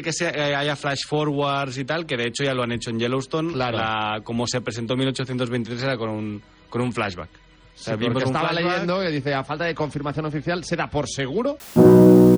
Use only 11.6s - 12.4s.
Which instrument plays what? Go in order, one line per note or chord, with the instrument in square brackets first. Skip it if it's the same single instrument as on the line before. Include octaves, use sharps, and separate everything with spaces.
[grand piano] B2 F#3 B3 D#4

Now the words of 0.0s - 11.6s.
que sea, eh, haya flash forwards y tal, que de hecho ya lo han hecho en Yellowstone. Claro. La- como se presentó en 1823 era con un, con un flashback. O sea, porque estaba flashback. leyendo que dice, a falta de confirmación oficial, se da por seguro